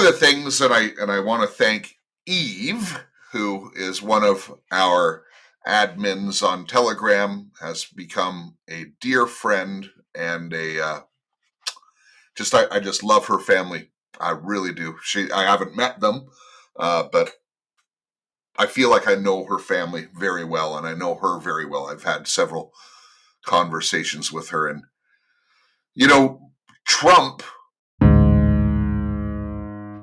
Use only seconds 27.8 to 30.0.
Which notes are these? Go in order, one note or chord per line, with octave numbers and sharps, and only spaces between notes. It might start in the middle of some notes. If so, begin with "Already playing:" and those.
A1 D2 G#2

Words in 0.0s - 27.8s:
the things that I and I want to thank Eve, who is one of our admins on Telegram, has become a dear friend and a uh, just I, I just love her family. I really do. She I haven't met them, uh, but I feel like I know her family very well, and I know her very well. I've had several conversations with her, and you know, Trump